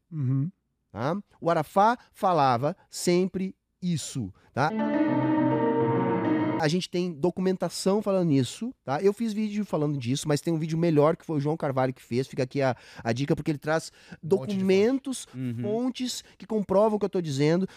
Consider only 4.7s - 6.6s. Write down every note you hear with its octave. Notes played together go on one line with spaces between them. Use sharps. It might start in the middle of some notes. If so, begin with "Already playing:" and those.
Already playing: A3
D4
D#4
C3
D#4
C3
A#3
A#3
A#2
F#3
A2
D#4
A2